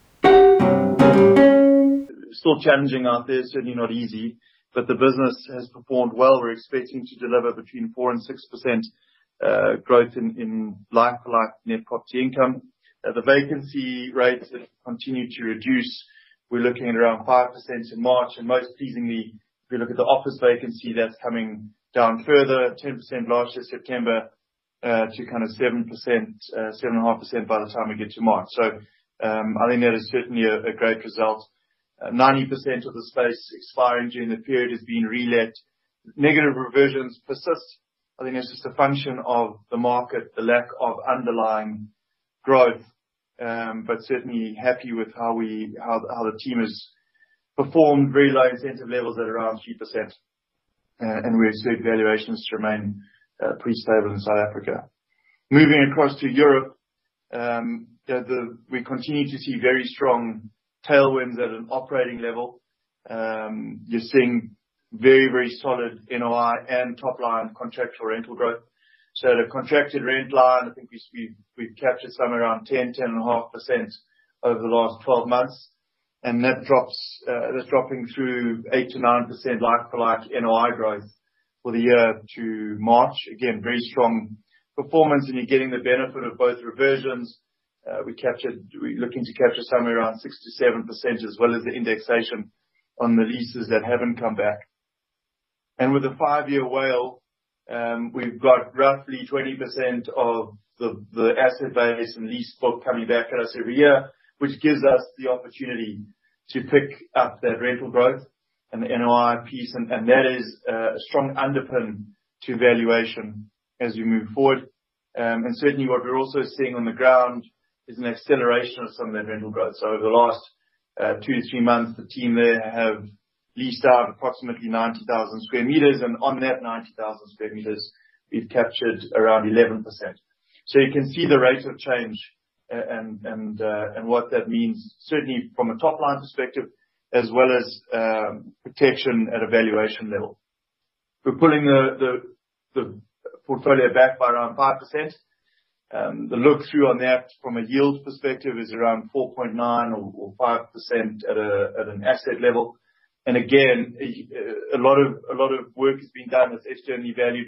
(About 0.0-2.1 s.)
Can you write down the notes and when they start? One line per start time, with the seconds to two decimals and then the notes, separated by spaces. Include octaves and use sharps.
0.24 F#4 G4 F#5
0.60 G2 C3 F#3
0.99 C#3 G3 C4 C#4 G#4 A#4
1.13 A2 G3
1.36 C#4